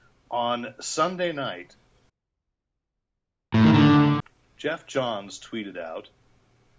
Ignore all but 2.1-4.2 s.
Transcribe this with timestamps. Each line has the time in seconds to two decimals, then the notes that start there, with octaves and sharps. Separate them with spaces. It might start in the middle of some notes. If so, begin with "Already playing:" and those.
3.54 A2
3.64 D#3
3.74 D3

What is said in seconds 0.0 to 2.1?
on Sunday night,